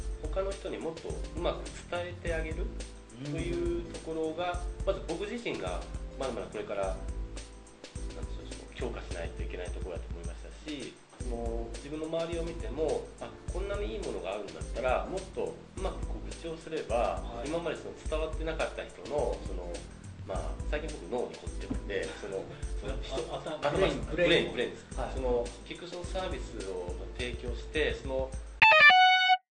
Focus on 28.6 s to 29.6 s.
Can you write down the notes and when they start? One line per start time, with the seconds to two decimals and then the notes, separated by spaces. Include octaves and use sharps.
28.63 A5
28.72 D#5
28.81 D5
28.90 F#5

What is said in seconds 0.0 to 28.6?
他の人にもっとうまく伝えてあげるというところがまず僕自身がまだまだこれからなんでしょう強化しないといけないところだと思いましたしの自分の周りを見てもあこんなにいいものがあるんだったらもっとうまく告知をすれば、はい。今までその伝わってなかった人のその、まあ、最近僕脳に凝ってるんでその brain brain。brain です、はい。その結局そのサービスを提供してその